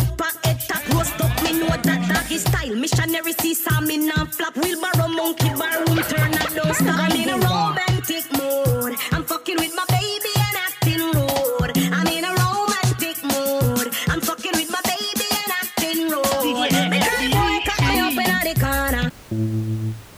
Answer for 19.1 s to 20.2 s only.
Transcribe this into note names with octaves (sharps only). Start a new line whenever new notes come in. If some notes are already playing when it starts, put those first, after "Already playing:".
A2